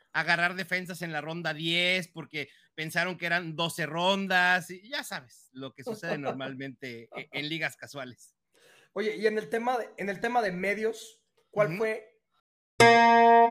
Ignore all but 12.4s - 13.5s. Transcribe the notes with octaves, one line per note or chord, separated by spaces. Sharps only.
A#3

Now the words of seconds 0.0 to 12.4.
agarrar defensas en la ronda 10 porque pensaron que eran 12 rondas y ya sabes lo que sucede normalmente e, en, ligas casuales. Oye, y en el tema de, en el tema de medios, ¿cuál fue